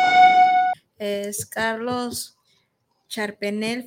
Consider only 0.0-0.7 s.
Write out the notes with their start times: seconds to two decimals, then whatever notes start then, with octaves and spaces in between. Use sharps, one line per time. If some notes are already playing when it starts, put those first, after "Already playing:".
Already playing: F#5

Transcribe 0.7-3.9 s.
Es Carlos Charpenel